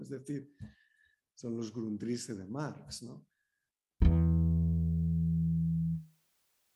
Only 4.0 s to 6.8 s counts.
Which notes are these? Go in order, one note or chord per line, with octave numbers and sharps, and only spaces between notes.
E2 E3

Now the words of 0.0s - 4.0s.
es decir, son los Grundrisse de Marx, ¿no?